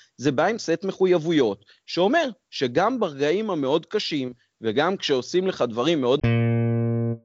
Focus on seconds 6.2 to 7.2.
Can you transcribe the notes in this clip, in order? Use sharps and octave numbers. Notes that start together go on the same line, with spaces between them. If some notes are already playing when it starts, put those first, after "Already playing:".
A#2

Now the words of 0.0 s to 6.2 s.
זה בא עם סט מחויבויות שאומר שגם ברגעים המאוד קשים וגם כשעושים לך דברים מאוד